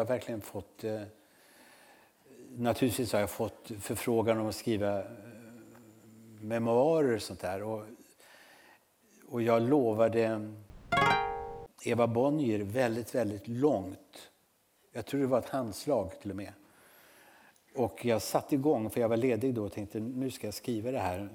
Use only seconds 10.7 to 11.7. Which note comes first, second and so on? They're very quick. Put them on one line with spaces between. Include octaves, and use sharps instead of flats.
F5 C#5 G#4 A#4 G5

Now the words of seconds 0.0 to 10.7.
har verkligen fått... Eh, naturligtvis har jag fått förfrågan om att skriva eh, memoarer och sånt där. Och, och jag lovade